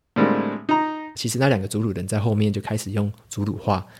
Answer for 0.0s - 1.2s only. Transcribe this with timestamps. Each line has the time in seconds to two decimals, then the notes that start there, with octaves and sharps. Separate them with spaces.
0.16 A2 D3 G3 G#3 A#3 C4
0.69 D#4 A#5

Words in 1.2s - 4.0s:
其实那两个祖鲁人在后面就开始用祖鲁话